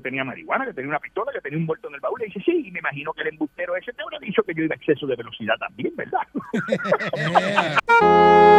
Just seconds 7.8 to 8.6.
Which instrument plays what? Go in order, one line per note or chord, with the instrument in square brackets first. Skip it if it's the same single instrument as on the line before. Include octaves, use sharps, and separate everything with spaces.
[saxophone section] A#4
F2 F3 G#3 G#4